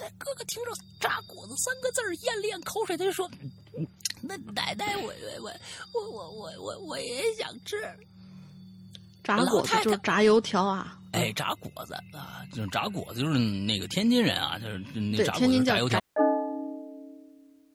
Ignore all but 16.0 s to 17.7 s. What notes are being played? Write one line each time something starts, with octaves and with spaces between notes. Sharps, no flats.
C#4 D#4 A4 D#5